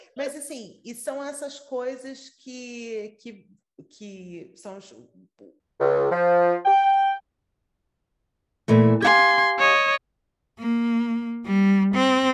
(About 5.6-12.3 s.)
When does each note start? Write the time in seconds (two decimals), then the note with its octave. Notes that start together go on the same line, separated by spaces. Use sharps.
5.80 C#2
6.10 F3
6.66 G5
8.68 A#2 E3 A3
9.02 G4 F5 G#5 C6 G#6
9.59 C#5 D#5
10.59 A#3
11.45 G3
11.94 C4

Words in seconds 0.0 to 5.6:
Mas assim, e são essas coisas que, que, que são os,